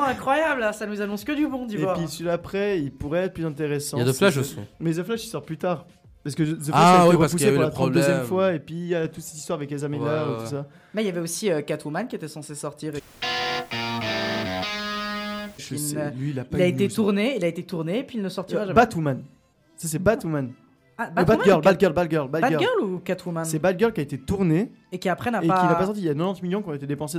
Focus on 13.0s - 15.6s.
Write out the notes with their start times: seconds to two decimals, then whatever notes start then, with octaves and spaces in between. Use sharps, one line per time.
13.23 B3 F4
13.73 A#2
14.02 A2 G3
14.45 F#2
14.62 G#3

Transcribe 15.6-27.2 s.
Je qui sais, n'a- lui, il a pas il a eu été news. tourné, il a été tourné et puis il ne sortira jamais. Batwoman. Ça, c'est Batwoman. Ah, Euh, Batwoman Batgirl, Cat- Batgirl, Batgirl, Batgirl. Batgirl ou Catwoman C'est Batgirl qui a été tourné Et qui après n'a et qui pas. n'a pas sorti. Il y a 90 millions qui ont été dépensés